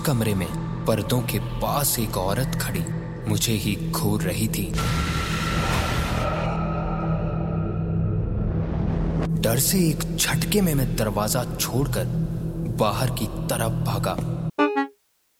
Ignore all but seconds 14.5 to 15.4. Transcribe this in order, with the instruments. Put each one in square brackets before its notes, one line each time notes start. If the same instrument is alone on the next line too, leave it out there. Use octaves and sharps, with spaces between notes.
[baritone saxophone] D4 [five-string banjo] G#4
[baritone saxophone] C#4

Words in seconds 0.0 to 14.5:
कमरे में पर्दों के पास एक औरत खड़ी। मुझे ही घूर रही थी। डर से एक झटके में मैं दरवाज़ा छोड़कर बाहर की तरफ़ भागा